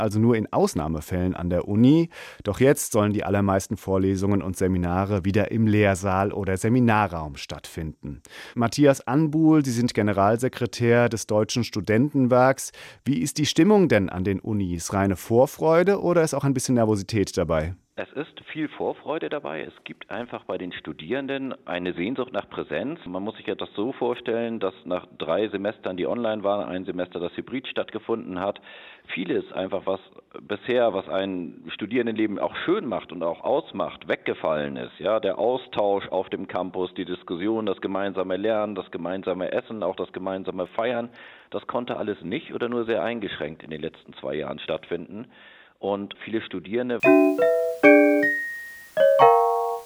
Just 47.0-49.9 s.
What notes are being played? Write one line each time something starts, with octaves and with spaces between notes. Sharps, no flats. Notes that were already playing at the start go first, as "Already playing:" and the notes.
D4 F#4 E5 D#7
B4 E5
D4 G#4 D5 G6 C#7 D7
A#6
C#5 D#5
A#4 F5 G5 A#5 C#6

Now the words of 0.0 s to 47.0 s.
also nur in Ausnahmefällen an der Uni. Doch jetzt sollen die allermeisten Vorlesungen und Seminare wieder im Lehrsaal oder Seminarraum stattfinden. Matthias Anbuhl, Sie sind Generalsekretär des Deutschen Studenten Studentenwerks. Wie ist die Stimmung denn an den Unis? Reine Vorfreude oder ist auch ein bisschen Nervosität dabei? Es ist viel Vorfreude dabei. Es gibt einfach bei den Studierenden eine Sehnsucht nach Präsenz. Man muss sich ja das so vorstellen, dass nach drei Semestern, die online waren, ein Semester, das hybrid stattgefunden hat, vieles einfach, was bisher, was ein Studierendenleben auch schön macht und auch ausmacht, weggefallen ist. Ja, der Austausch auf dem Campus, die Diskussion, das gemeinsame Lernen, das gemeinsame Essen, auch das gemeinsame Feiern, das konnte alles nicht oder nur sehr eingeschränkt in den letzten zwei Jahren stattfinden. Und viele Studierende,